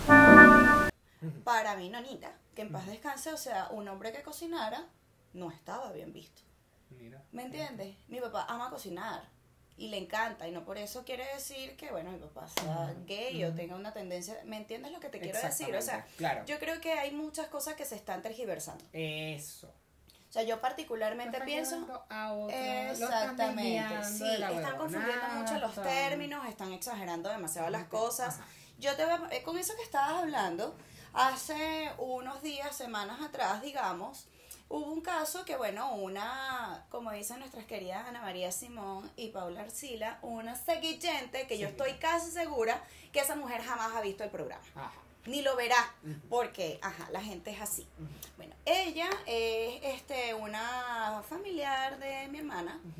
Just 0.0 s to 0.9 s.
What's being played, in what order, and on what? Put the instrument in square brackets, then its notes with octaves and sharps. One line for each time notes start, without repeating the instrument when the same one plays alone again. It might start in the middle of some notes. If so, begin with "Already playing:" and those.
[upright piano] A1 [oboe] D4
[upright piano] A2 F#3 B3 D#4
[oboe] D4